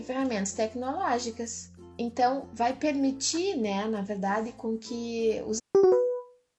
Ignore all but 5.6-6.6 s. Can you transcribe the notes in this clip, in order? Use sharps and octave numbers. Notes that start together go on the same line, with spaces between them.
G4
F#4
B4